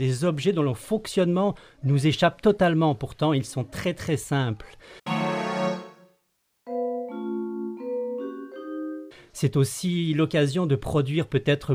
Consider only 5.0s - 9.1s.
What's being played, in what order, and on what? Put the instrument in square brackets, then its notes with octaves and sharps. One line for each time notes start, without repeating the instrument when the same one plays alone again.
[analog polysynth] D#3 F3 F#3 A3 C#5
[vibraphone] B3 B4 C5 F5
A3 C#4 F4
A#3 C4 B4
C#4 F#4 G4
D#4 G4 C5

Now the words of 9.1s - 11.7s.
C'est aussi l'occasion de produire peut-être